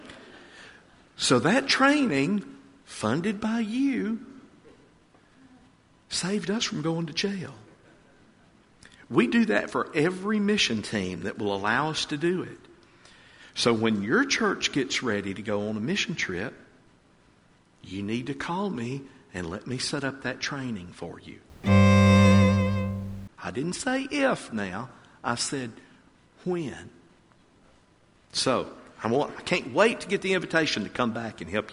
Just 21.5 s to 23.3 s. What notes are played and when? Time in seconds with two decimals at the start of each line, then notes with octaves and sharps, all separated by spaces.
21.64 G2 C5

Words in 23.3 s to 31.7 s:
I didn't say if now, I said when. So I, want, I can't wait to get the invitation to come back and help